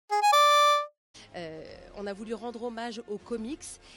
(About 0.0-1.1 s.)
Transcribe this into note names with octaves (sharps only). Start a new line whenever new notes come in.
G#4
G#5
D5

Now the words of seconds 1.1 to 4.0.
Euh, on a voulu rendre hommage aux comics,